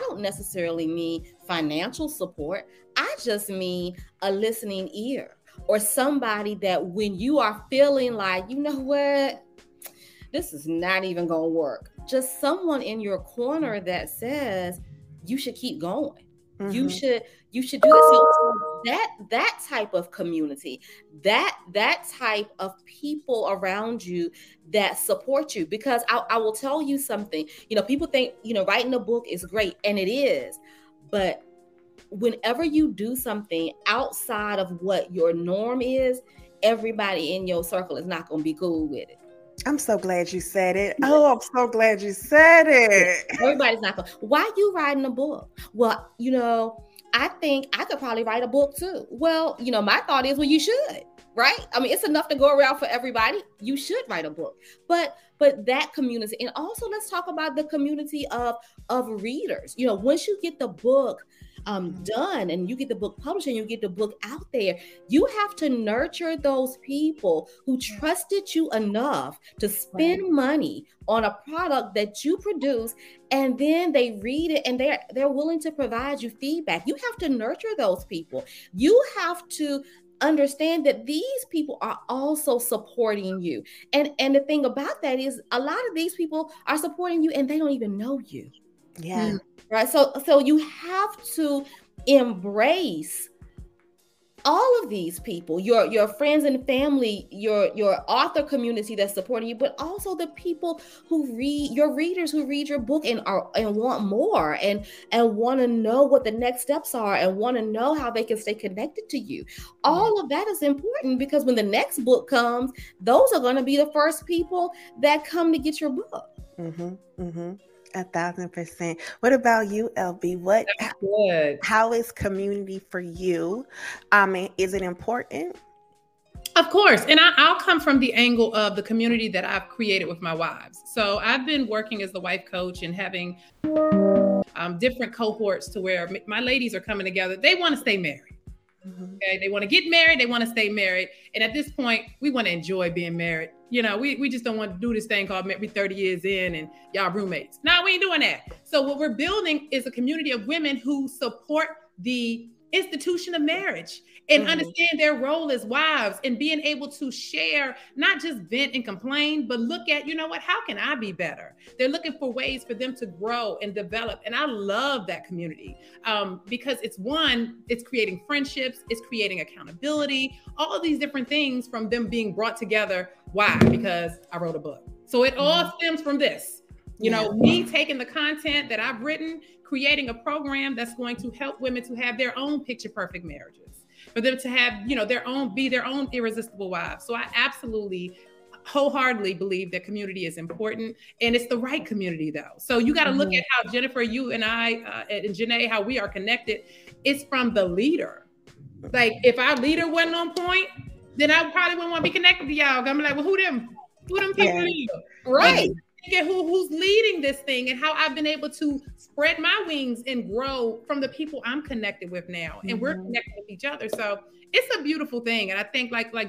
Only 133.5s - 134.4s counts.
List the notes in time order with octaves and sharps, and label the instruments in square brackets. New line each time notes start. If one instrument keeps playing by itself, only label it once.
[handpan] D#4
D#5
G3
B3